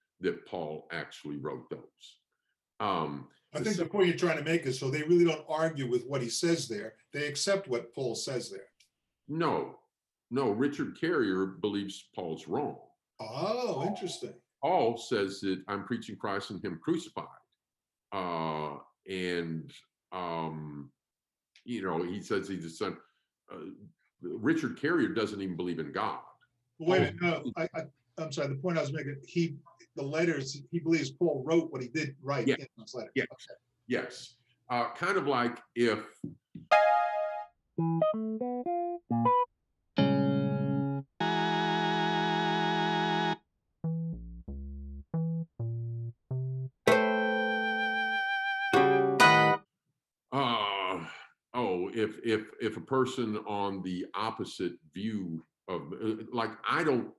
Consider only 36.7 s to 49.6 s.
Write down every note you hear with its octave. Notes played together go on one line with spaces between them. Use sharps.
D#5 F5 G#5
E3
D#5
A3
B3
F4
A#2
B4
A#2 C#3 G3 G#3 C#4
E3 G#3 F#4 G#5 A#5
E3
A#1
C#2
E3
A#2
C3
A3 B4 C5 G5
C#3 G3 F#4
A2 D#3 B4 D#5 F#5 B5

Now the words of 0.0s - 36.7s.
that Paul actually wrote those. Um, I think the point you're trying to make is so they really don't argue with what he says there. They accept what Paul says there. no, no, Richard Carrier believes Paul's wrong. Oh, interesting. Paul says that I'm preaching Christ and Him crucified. Uh, and, um, you know, he says he's the son. Uh, Richard Carrier doesn't even believe in God. Wait, minute, no, I, I, I'm sorry, the point I was making, he, the letters, he believes Paul wrote what he did write Yeah. in those letters. Yeah. Okay. Yes. Uh, kind of like if,